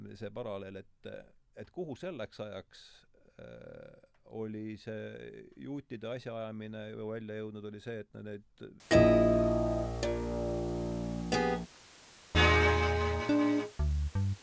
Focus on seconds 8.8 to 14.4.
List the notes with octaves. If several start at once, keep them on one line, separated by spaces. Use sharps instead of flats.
A#1 F3 E4 D#5 A#6
A#2
B3 G4 G#4
E2 A2 G#3 D#4
D4
D2
G2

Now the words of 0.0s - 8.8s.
see paralleel, et et kuhu selleks ajaks äh, oli see juutide asjaajamine ju välja jõudnud, oli see, et no need